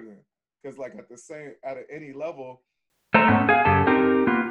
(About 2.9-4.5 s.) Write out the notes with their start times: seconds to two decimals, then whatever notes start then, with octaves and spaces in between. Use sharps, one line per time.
3.14 A3 C5 A#5
3.28 G#2 A3 B3 C#4
3.49 G#4 F5
3.65 F#2 C#3 G4 A4 A5
3.87 C4 D#4 G4 A#4
4.27 A#3 B3 F4